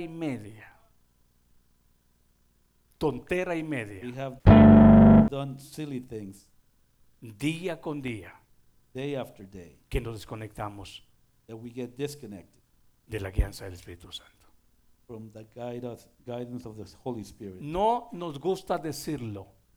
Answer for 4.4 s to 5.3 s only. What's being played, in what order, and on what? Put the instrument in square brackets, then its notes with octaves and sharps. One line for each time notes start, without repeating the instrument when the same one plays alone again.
[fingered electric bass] G1 G2 C#3 A3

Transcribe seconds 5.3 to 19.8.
done silly things día con día, day after day, que nos desconectamos that we get disconnected de la guianza del Espíritu Santo. from the guidance of the Holy Spirit. No nos gusta decirlo,